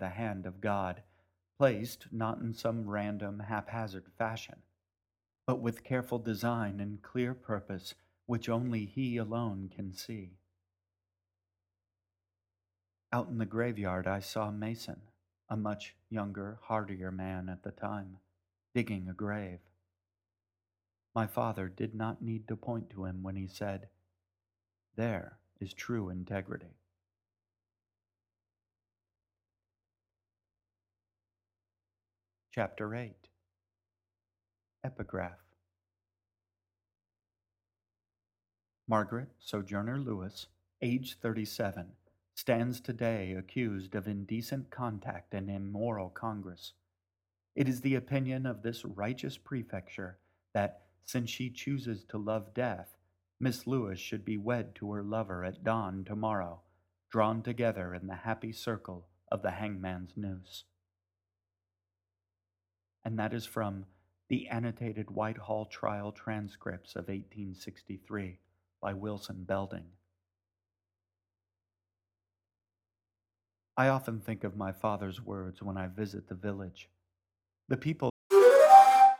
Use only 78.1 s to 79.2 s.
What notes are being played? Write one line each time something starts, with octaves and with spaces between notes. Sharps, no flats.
G4
B4
C#5
D#5
G5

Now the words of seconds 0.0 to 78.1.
the hand of God, placed not in some random, haphazard fashion, but with careful design and clear purpose which only He alone can see. Out in the graveyard, I saw Mason, a much younger, hardier man at the time, digging a grave. My father did not need to point to him when he said, There is true integrity. Chapter 8 Epigraph Margaret Sojourner Lewis, age 37, stands today accused of indecent contact and immoral congress. It is the opinion of this righteous prefecture that, since she chooses to love death, Miss Lewis should be wed to her lover at dawn tomorrow, drawn together in the happy circle of the hangman's noose. And that is from the annotated Whitehall trial transcripts of 1863 by Wilson Belding. I often think of my father's words when I visit the village. The people